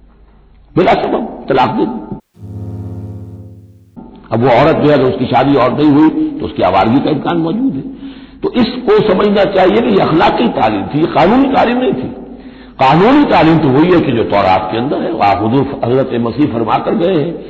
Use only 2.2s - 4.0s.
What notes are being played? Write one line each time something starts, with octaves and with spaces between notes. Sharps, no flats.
F2 G#2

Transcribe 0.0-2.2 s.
बिला सबब, तलाक दे